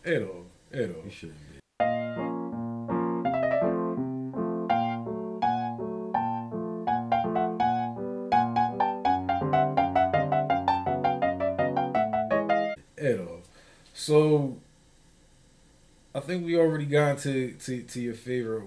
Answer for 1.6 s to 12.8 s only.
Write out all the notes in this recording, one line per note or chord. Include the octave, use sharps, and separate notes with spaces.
A#2 D#5 F5
F3 A#3 C#4
A#2
F3 A#3 C#4
C3 F5
E5
D#5
D5 E5
F3 A3 C4
C3
F3 A3 C4
A#2 F5 G5
F#3 A3
A#2 F#5 G#5
F#3 A3
A#2 G5 A5
F3 A3
A#2 F#5 G#5
F5 G5
F3 A3
E5 F#5
A#2 F#5 G#5
G3 B3
A#2 F#5 G#5
F#5 G#5
G3 B3
G5 A5
F#2 F#5 G#5
F5 G5
D3 G3 C4
E5 F#5
F#2 F5 G5
E5 F#5
D3 G3 C4 D#5 F5
E5 F#5
F#2 F5 G5
G5 A5
C#3 F#3 B3 E5 F#5
F5 G5
F#2 D#5 F5
D5 E5
C#3 F#3 B3 D#5 F5
F5 G5
A2 E5 F#5
E5 F#5
E3 G#3 C#5 D#5
D#5 F5